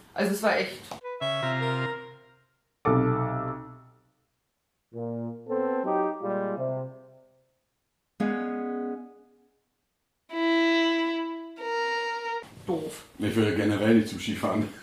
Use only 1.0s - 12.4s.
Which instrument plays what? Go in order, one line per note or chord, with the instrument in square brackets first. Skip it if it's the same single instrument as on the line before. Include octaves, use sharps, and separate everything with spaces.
[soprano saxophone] B4
[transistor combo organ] C#3 [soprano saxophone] E5
[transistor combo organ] C3 F4 A#5
[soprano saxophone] A#4
[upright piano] B1 C3 A4 D6
[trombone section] A#2
B3 C4 A4
F#3 D#4 G4
A#2 G3 G#3 F4
C3
[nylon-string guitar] G#3 B3 C#4 G#4 D5 F5
[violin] E4
A#4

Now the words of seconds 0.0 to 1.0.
Also es war echt